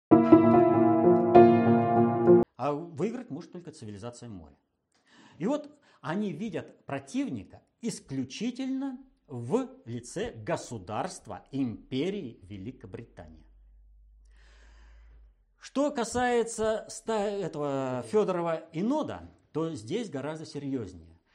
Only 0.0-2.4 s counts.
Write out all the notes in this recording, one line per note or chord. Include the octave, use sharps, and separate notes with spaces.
A#3 E4
E4
A#2
F4
A#2
F3
A#3 F4
A#2
A#2
F3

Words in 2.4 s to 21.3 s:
А выиграть может только цивилизация моря. И вот они видят противника исключительно в лице государства империи Великобритания. Что касается этого Федорова и Нода, то здесь гораздо серьезнее.